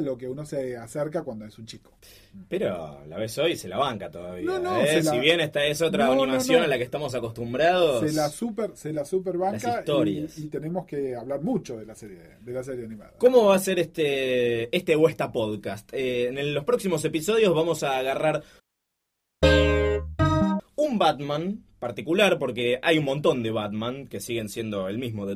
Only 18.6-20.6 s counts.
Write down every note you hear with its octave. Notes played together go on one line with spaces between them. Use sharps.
D#2 G#3 D4 C5
F#1 D3 D#4
G3